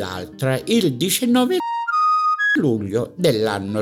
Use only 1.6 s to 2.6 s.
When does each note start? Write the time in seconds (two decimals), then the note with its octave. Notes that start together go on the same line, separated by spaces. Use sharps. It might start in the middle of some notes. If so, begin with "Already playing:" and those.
Already playing: A#5
1.87 F6
1.91 D#6
2.38 G#6